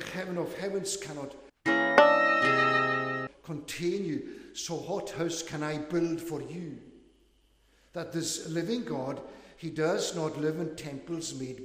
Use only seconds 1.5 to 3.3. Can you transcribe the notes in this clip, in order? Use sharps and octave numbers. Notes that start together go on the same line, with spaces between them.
E3 A#3 C#4 G#4 A#6
D4 D#5 E6
C3 G#4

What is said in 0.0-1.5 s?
heaven of heavens cannot